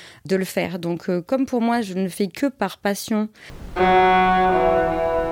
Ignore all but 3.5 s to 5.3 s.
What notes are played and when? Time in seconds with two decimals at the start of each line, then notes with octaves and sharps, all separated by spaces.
3.76 F#3
4.53 E3
4.90 E3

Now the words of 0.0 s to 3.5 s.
de le faire. Donc, comme pour moi, je ne fais que par passion